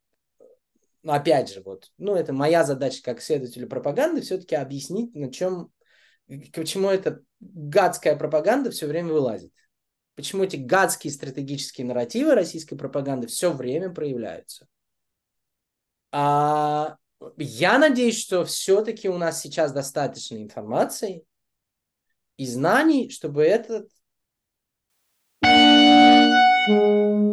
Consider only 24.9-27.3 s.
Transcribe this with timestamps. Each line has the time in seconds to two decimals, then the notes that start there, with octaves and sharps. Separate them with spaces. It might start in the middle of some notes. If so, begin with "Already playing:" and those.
25.44 A#3 D4 F#5
26.68 G#3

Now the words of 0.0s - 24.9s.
опять же, вот, ну, это моя задача как следователя пропаганды, все-таки объяснить, на чем, почему эта гадская пропаганда все время вылазит. Почему эти гадские стратегические нарративы российской пропаганды все время проявляются. А, я надеюсь, что все-таки у нас сейчас достаточно информации и знаний, чтобы этот,